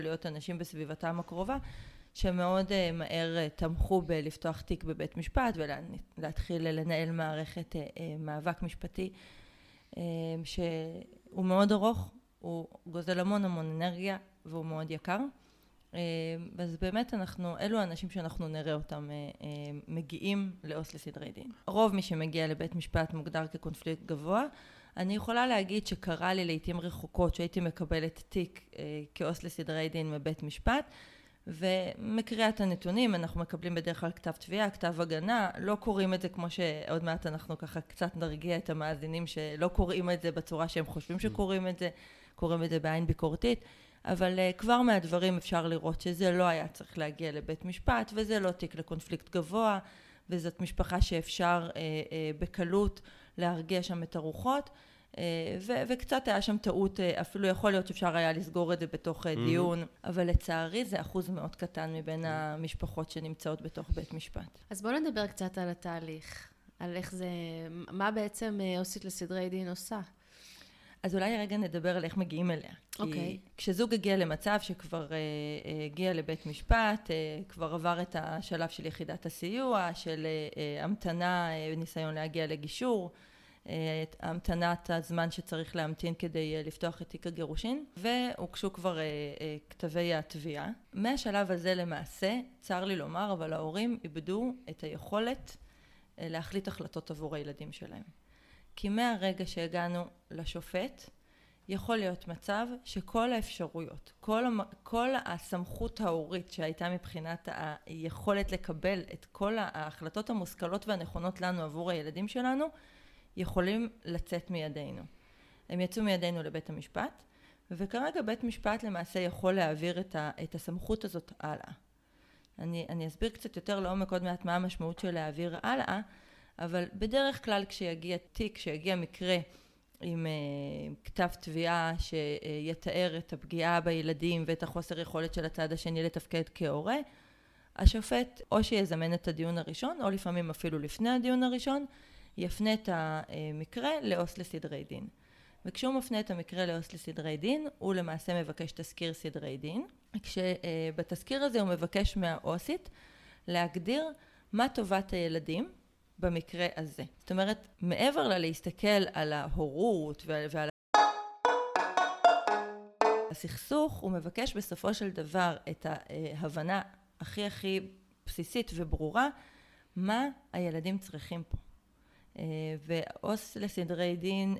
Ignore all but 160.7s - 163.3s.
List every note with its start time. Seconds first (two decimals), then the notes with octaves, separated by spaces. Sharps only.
160.94 G#4
161.45 B4
161.76 F#3
161.97 F#4
162.24 F5
162.47 G#3
163.01 A3